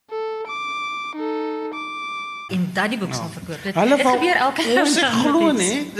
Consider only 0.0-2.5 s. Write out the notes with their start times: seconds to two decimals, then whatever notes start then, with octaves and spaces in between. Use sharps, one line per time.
0.10 A4
0.47 D6
1.16 D#4 A4
1.74 D6